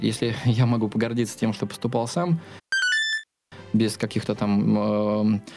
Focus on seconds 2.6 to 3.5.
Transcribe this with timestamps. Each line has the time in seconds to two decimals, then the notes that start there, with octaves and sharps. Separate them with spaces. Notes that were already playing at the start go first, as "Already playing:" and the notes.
2.72 G6
2.82 F#6
2.92 A6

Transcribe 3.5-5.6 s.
без каких-то там э,